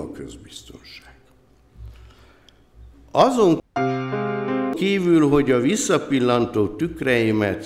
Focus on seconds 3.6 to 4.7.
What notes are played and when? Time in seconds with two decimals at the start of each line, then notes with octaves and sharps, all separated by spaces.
3.76 C3 F5
4.12 G#3
4.48 C4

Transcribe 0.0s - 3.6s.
a közbiztonság. Azon